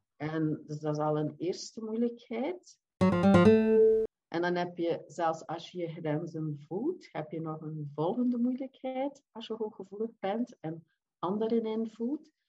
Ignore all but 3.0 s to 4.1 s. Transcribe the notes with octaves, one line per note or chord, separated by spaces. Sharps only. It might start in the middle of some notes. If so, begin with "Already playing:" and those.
F#3
F3
G3
F3
A3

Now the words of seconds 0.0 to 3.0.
En dus dat is al een eerste moeilijkheid.